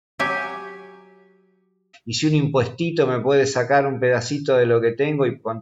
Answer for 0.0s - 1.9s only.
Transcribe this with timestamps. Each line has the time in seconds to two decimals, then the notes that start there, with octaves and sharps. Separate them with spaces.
0.19 F#3 G4 G#5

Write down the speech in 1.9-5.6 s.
Y si un impuestito me puede sacar un pedacito de lo que tengo y con